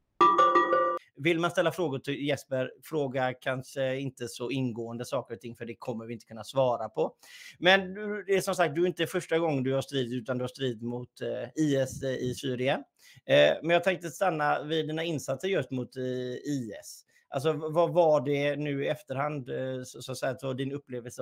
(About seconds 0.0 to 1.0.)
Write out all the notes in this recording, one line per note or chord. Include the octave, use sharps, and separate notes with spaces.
F4 D6
C5 D6
F4 D6
C5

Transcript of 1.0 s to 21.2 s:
vill man ställa frågor till Jesper, fråga kanske inte så ingående saker och ting för det kommer vi inte kunna svara på. Men det är som sagt, du är inte första gången du har stridit utan du har stridit mot IS i Syrien. Men jag tänkte stanna vid dina insatser just mot IS. Alltså vad var det nu i efterhand, eh, så, så att säga, så din upplevelse